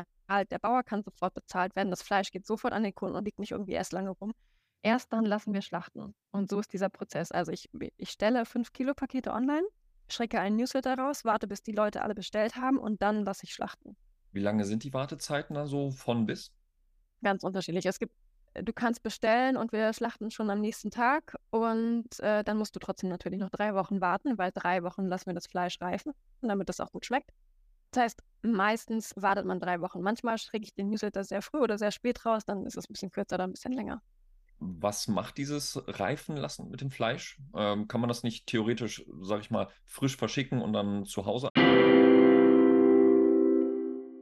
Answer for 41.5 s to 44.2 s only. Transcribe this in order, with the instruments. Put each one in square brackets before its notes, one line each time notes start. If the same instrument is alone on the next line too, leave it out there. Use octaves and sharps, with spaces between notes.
[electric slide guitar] C4 E4 F4 G4 B4